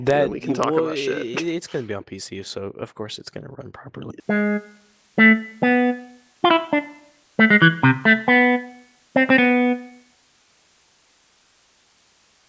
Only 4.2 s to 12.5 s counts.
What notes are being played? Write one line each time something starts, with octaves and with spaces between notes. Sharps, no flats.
G#3
A3
B3
F4
E4
D4
A3
G#3
E3
C3
A3
B3
C4
C4
B3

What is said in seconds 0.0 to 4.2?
that then we can talk well, about shit. it- it's going to be on PC, so of course it's going to run properly.